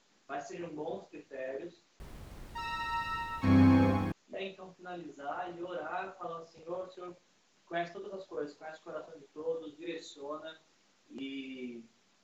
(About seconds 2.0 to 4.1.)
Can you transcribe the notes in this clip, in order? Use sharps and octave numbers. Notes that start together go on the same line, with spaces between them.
A#5 E6
E2 G2 C4 G#5 C#6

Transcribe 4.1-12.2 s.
E aí então finalizar e orar, falando, Senhor, o Senhor conhece todas as coisas, conhece o coração de todos, direciona e